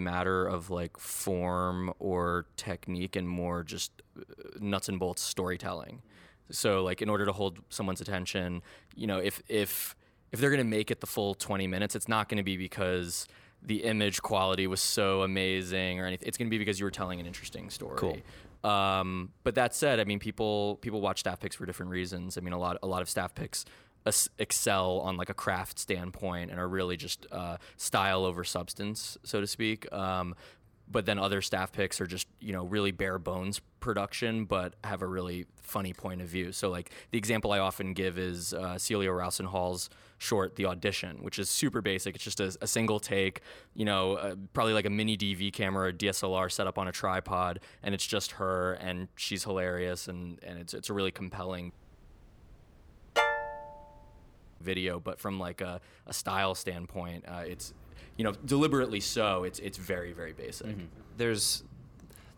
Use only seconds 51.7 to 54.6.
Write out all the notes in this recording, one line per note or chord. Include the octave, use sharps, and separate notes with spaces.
A#4 D5 F5 A5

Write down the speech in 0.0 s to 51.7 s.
matter of like form or technique, and more just uh, nuts and bolts storytelling. So, like, in order to hold someone's attention, you know, if if if they're going to make it the full 20 minutes, it's not going to be because the image quality was so amazing or anything. It's going to be because you were telling an interesting story. Cool. Um, but that said, I mean, people people watch staff picks for different reasons. I mean, a lot a lot of staff picks excel on like a craft standpoint and are really just uh, style over substance, so to speak. Um, but then other staff picks are just you know really bare bones production, but have a really funny point of view. So like the example I often give is uh, Celia Rowlson-Hall's short, The Audition, which is super basic. It's just a, a single take, you know, uh, probably like a mini DV camera, or DSLR set up on a tripod, and it's just her, and she's hilarious, and, and it's it's a really compelling